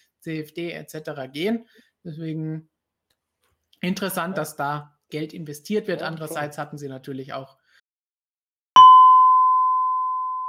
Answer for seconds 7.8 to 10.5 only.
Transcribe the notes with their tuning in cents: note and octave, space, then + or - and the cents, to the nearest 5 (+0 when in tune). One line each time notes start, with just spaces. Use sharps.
C6 -45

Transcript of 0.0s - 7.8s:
CFD etc. gehen. Deswegen interessant, ja. dass da Geld investiert wird. Ja, Andererseits hatten sie natürlich auch